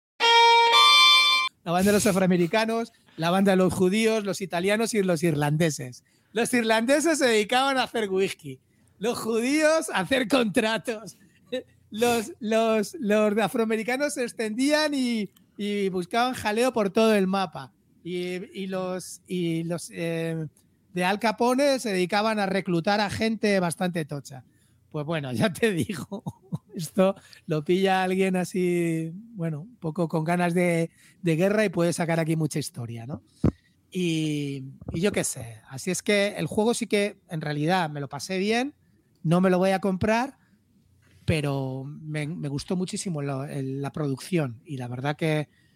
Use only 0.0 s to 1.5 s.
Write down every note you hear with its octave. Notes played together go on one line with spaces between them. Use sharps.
A#4
C6 D6